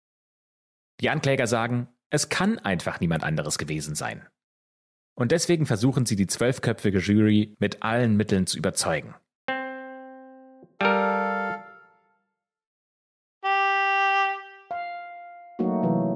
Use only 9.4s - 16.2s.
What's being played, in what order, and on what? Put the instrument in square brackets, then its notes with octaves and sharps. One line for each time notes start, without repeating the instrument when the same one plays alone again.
[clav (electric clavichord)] C4
[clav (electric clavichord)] G3 A#4 [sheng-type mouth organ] A4 F5
[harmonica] G4
[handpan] F5
F#3 A3 A#3 D#4 F#4
C3 E3 F#3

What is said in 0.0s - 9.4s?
Die Ankläger sagen, es kann einfach niemand anderes gewesen sein. Und deswegen versuchen sie die zwölfköpfige Jury mit allen Mitteln zu überzeugen.